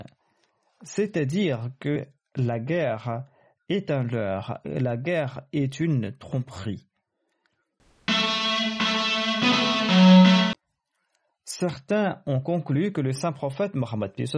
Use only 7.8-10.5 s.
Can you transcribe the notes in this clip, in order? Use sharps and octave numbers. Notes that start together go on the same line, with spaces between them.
A3
A3
B3
A3
F#3
A3